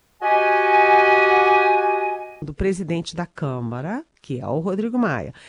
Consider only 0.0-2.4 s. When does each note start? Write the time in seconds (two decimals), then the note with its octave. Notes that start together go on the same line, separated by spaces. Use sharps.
0.22 F#4 G4 D#5 G#5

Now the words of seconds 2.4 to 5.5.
do presidente da Câmara, que é o Rodrigo Maia,